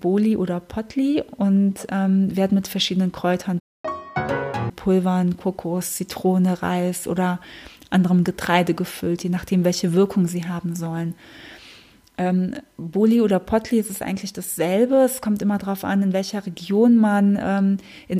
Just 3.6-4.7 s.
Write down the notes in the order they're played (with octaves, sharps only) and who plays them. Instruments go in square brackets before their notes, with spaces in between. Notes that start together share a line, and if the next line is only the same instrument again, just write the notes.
[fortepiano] D#5 C#6
D2 F#5
[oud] C#3 [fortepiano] C#4 A#4 B4
[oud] E2 G2 A#2 [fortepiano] G#5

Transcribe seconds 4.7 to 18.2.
Pulvern, Kokos, Zitrone, Reis oder anderem Getreide gefüllt, je nachdem, welche Wirkung sie haben sollen. Ähm, Boli oder Potli ist es eigentlich dasselbe. Es kommt immer darauf an, in welcher Region man ähm, in